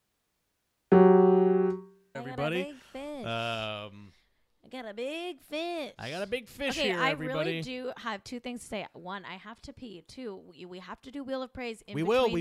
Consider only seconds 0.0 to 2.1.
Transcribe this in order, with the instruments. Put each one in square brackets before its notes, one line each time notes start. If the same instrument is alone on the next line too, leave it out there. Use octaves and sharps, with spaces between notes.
[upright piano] F#3 G4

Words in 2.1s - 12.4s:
a everybody. big fish. Um, I got a big fish. I got a big fish okay, here, I everybody. really do have two things to say. One, I have to pee. Two, we, we have to do Wheel of Praise. In We will, between we